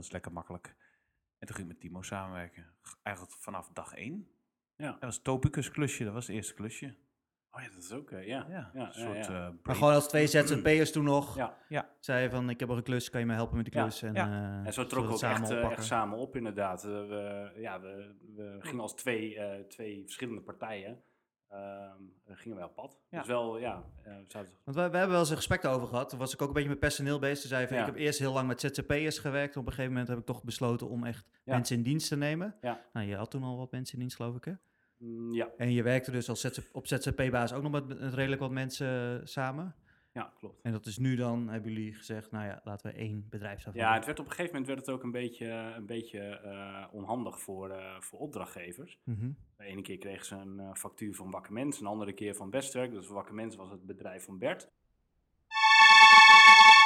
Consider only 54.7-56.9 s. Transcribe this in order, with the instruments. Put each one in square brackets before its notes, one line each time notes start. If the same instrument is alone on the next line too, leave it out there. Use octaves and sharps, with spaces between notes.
[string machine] A5 C#6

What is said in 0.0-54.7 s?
is lekker makkelijk. En toen ging ik met Timo samenwerken. Eigenlijk vanaf dag één. Ja. Dat was Topicus klusje, dat was het eerste klusje. Oh ja, dat is ook, ja. Ja, ja, een soort ja. eh, maar gewoon als twee ZZP'ers toen nog. Ja. Ja. Zei van, ik heb er een klus, kan je me helpen met die Ja, klus? En, ja. eh, En zo trokken we ook echt, eh, echt samen op, inderdaad. Eh, we, ja, we, we gingen als twee, eh, twee verschillende partijen ehm, eh, gingen wij op pad. Ja. Dus wel, ja, eh, Want we, we hebben wel eens een gesprek over gehad. Toen was ik ook een beetje met personeel bezig. Toen zei je van, Ja. ik heb eerst heel lang met ZZP'ers gewerkt. Op een gegeven moment heb ik toch besloten om echt Ja. mensen in dienst te nemen. Ja. Nou, je had toen al wat mensen in dienst, geloof ik, hè? Mm, ja, En je werkte dus als ZZ op ZZP-basis ook nog met, met redelijk wat mensen eh, samen. Ja, klopt. En dat is nu dan, hebben jullie gezegd, nou ja, laten we één bedrijf daarvan Ja, het werd op een gegeven moment werd het ook een beetje, een beetje eh, onhandig voor, eh, voor opdrachtgevers. Mhm. De ene keer kregen ze een eh, factuur van Wakker Mens, een andere keer van Bestwerk. Dus Wakker Mens was het bedrijf van Bert.